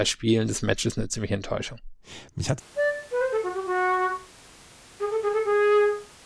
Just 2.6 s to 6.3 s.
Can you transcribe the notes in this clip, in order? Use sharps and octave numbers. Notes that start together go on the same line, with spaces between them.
D5
B4
C5
A4
F#4
G4
F#4
G#4
A4
G#4
A4
G#4